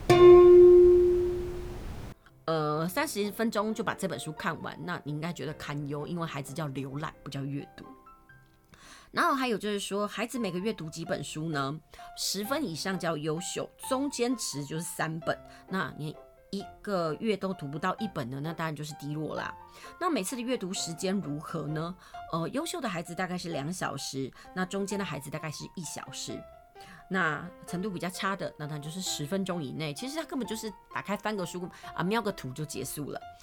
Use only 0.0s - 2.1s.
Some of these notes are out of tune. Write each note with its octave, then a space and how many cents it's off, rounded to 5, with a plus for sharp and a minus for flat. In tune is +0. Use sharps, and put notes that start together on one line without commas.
F4 +30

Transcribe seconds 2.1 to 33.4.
呃，三十分钟就把这本书看完，那你应该觉得堪忧，因为孩子叫浏览，不叫阅读。然后还有就是说，孩子每个月读几本书呢？十分以上叫优秀，中间值就是三本。那你一个月都读不到一本的，那当然就是低落啦。那每次的阅读时间如何呢？呃，优秀的孩子大概是两小时，那中间的孩子大概是一小时。那程度比较差的，那他就是十分钟以内。其实他根本就是打开翻个书啊，瞄个图就结束了。